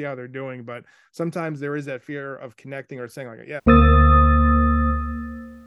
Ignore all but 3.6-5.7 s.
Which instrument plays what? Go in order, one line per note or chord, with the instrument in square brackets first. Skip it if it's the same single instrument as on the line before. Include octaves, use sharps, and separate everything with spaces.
[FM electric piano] D2 A#3 C5 D#6 E6 A6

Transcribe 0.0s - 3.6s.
how they're doing but sometimes there is that fear of connecting or saying like yeah